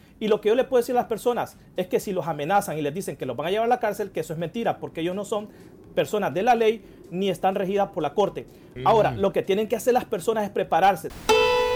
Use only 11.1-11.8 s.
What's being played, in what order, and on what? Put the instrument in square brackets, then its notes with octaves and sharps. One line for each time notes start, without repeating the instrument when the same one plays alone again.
[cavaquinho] A4 [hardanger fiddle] B4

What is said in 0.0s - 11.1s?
Y lo que yo le puedo decir a las personas es que si los amenazan y les dicen que los van a llevar a la cárcel, que eso es mentira, porque ellos no son personas de la ley ni están regidas por la corte. Mm. Ahora, lo que tienen que hacer las personas es prepararse.